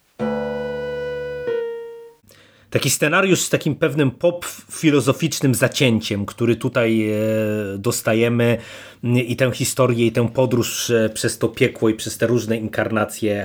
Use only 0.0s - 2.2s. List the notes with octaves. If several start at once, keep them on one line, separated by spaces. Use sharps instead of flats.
D2 B4
A#4